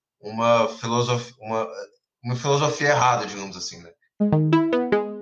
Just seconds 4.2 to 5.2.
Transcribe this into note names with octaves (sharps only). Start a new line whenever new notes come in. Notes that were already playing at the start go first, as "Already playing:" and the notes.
Already playing: G#3
D#3
E4
B3
G#3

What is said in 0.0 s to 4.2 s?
uma filosofia, uma, uma filosofia errada, digamos assim, né?